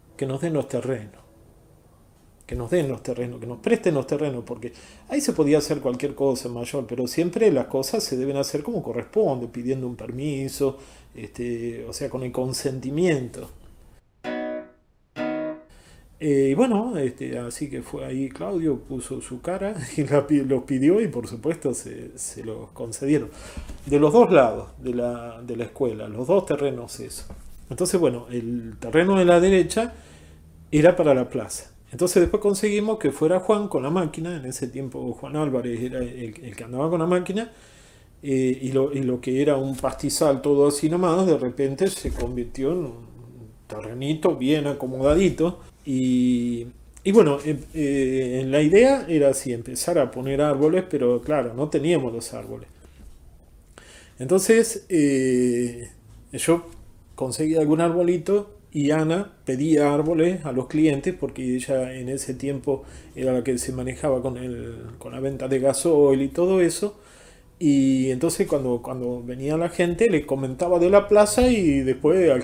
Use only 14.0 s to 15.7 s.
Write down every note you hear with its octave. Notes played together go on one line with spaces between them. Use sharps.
F#3 B3 D#4
D#3 F#3 B3 D#4